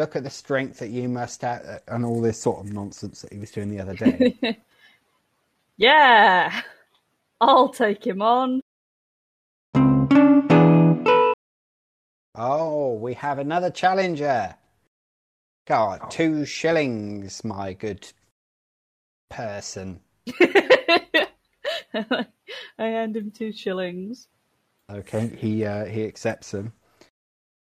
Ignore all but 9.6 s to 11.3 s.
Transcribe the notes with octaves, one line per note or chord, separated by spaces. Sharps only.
C#2 C4
C#4 D4
E3 B3 D4 G#4
A4 B4